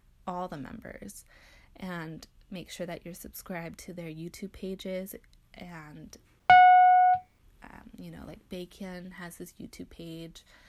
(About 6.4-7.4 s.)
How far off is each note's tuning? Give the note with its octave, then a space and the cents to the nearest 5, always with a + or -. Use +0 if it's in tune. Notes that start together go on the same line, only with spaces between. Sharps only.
F#5 -20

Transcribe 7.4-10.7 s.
um, you know, like Bacon has his YouTube page,